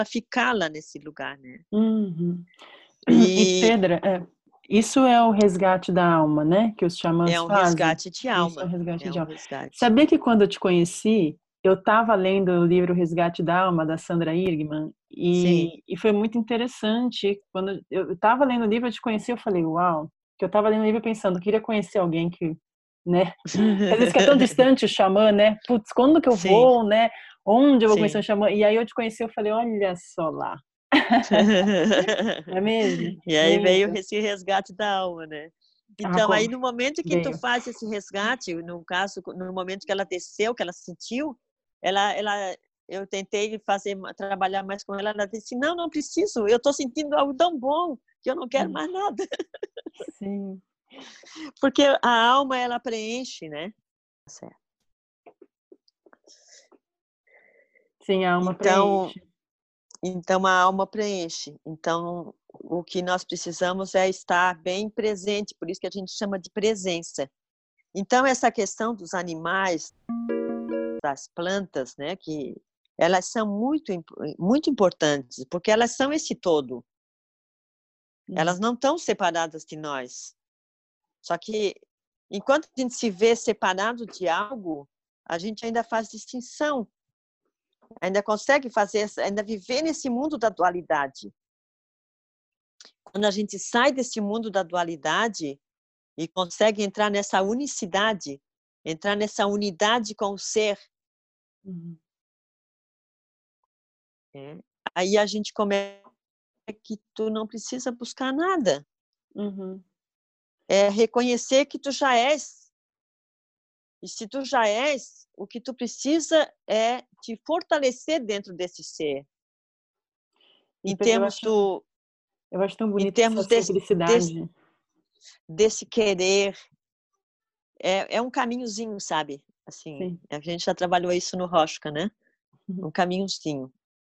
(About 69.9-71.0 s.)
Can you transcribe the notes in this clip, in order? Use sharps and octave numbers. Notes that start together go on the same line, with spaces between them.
A#3
E4 G4 A#4 C#5
A#3
E4 A#4 C#5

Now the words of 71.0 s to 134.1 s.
das plantas, né, que elas são muito, muito importantes, porque elas são esse todo. Elas uhum. não estão separadas de nós. Só que, enquanto a gente se vê separado de algo, a gente ainda faz distinção. Ainda consegue fazer, ainda viver nesse mundo da dualidade. Quando a gente sai desse mundo da dualidade e consegue entrar nessa unicidade, entrar nessa unidade com o ser, uhum. É. Aí a gente começa que tu não precisa buscar nada. Uhum. É reconhecer que tu já és. E se tu já és, o que tu precisa é te fortalecer dentro desse ser. Em termos eu acho, do. Eu acho tão bonito em termos desse, desse, desse, querer. É, é um caminhozinho, sabe? Assim, Sim. a gente já trabalhou isso no Rosca, né? Uhum. Um caminhozinho.